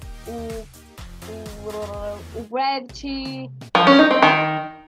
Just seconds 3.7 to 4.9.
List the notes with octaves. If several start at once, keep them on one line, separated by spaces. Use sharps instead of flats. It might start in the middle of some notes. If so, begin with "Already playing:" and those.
F3
C#4
D#4
C4
D#3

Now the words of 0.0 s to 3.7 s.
o o, o Gravity,